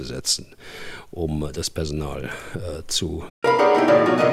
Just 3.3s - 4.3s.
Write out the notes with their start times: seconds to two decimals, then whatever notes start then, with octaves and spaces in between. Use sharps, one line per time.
3.44 A#4 F5 B5
3.59 D4 G4 G#4 A#4 C#5 F#5
3.75 A3 D#4 E4 G4
3.88 D#2 A2 G#3 F#4 D5 F5
4.06 B2 F#3 F4 F#4
4.18 F2 D3 A#4 D#5 F#5